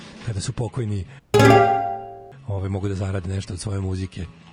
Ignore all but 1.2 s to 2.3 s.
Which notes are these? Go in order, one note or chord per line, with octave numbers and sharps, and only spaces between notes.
G#4
C#4
G4
F5